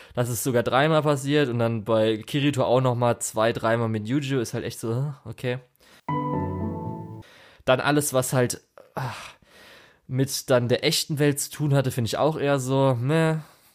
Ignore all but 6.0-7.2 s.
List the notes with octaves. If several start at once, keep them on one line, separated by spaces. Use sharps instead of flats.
D3 B3 B5
F#2 A5
E3 A3
A2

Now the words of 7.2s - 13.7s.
Dann alles, was halt ach, mit dann der echten Welt zu tun hatte, finde ich auch eher so, ne,